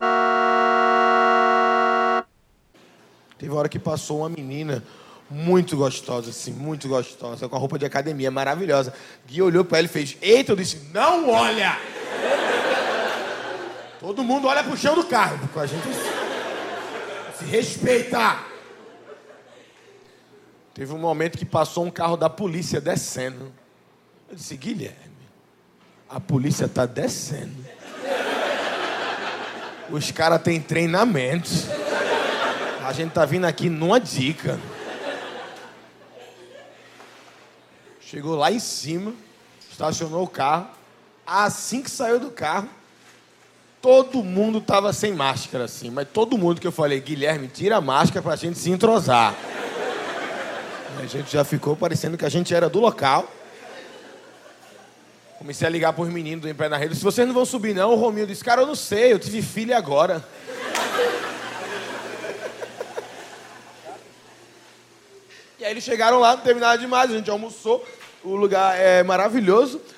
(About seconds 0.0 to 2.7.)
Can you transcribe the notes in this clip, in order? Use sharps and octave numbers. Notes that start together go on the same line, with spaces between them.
A#3 F#4 E5 F6